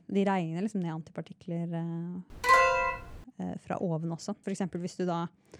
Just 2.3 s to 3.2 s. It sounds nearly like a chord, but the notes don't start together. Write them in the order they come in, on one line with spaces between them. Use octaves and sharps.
B4 C5 F5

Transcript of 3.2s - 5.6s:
eh, fra oven også. For eksempel hvis du da